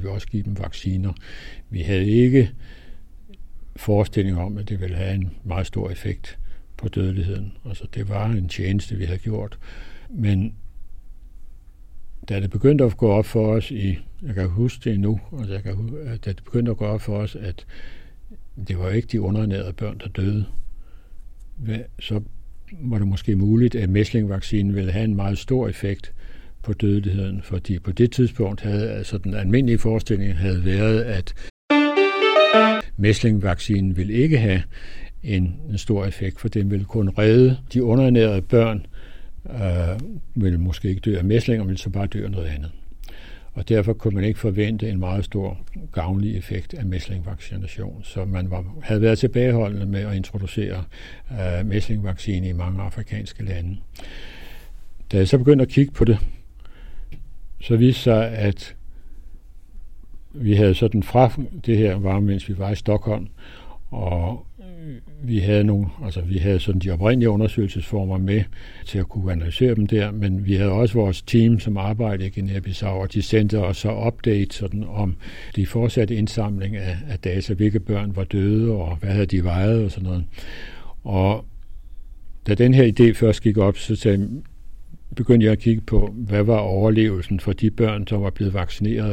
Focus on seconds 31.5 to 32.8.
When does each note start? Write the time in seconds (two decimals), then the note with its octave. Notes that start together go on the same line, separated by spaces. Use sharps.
31.70 D4
31.97 G4
32.22 A4
32.36 D#5
32.54 A3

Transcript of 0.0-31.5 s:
vi også give dem vacciner. Vi havde ikke forestilling om, at det ville have en meget stor effekt på dødeligheden. Altså, det var en tjeneste, vi havde gjort. Men da det begyndte at gå op for os i, jeg kan huske det nu, altså jeg kan, øh, da det begyndte at gå op for os, at det var ikke de underernærede børn, der døde, så var det måske muligt, at mæslingvaccinen ville have en meget stor effekt på dødeligheden, fordi på det tidspunkt havde altså den almindelige forestilling havde været, at